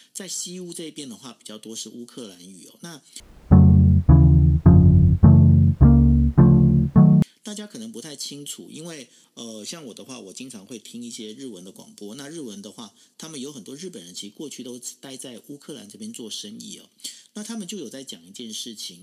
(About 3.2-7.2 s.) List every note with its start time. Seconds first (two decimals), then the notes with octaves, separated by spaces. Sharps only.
3.51 F2 C#3 F#3 A3
4.09 D#2 C#3 E3
4.66 G1 F2 C#3 F3
5.23 F#2 C#3 E3 A3
5.81 C#2 C#3 F3 A#3
6.38 D2 C#3 F3 A3
6.96 D#3 F#3 A3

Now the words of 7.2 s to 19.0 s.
大家可能不太清楚，因为呃，像我的话，我经常会听一些日文的广播。那日文的话，他们有很多日本人，其实过去都待在乌克兰这边做生意哦。那他们就有在讲一件事情。